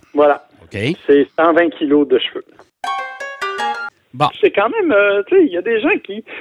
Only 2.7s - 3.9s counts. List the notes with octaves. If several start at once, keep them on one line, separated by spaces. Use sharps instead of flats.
G5 C#6
C5
C#5
G4 F#6
A#3 G#5
F6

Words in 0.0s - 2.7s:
Voilà. OK. C'est 120 kilos de cheveux.